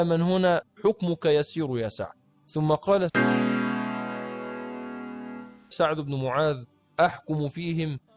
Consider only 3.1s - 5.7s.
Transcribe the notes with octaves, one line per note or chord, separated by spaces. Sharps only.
B2 G#3 C#4 E4 G6 C7